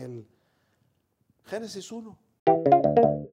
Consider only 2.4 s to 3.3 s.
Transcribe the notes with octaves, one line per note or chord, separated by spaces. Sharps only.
E3 G4
C#3
F4
D2
A#3
D2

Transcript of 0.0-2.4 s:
el Génesis 1,